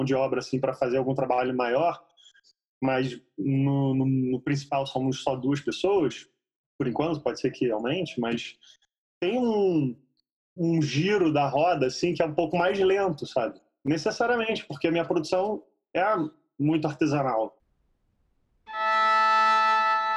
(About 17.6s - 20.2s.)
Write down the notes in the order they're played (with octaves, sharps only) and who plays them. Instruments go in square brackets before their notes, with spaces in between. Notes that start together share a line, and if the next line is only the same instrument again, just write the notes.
[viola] E5 A5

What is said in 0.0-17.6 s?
de obra, assim, para fazer algum trabalho maior, mas no, no, no, principal somos só duas pessoas, por enquanto, pode ser que aumente, mas tem um, um giro da roda, assim, que é um pouco mais lento, sabe? Necessariamente, porque a minha produção é muito artesanal,